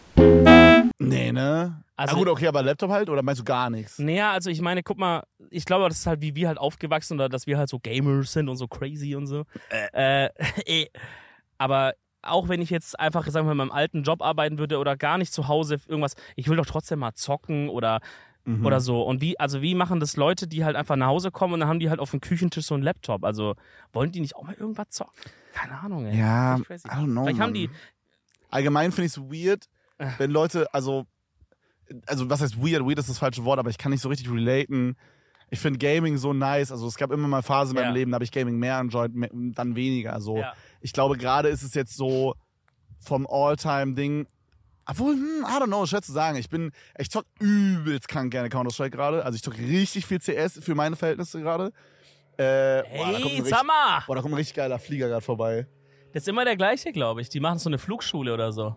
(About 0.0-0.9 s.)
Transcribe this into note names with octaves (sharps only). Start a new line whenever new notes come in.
E2 C4 E4 G#4
B3 E4 F#5
A#3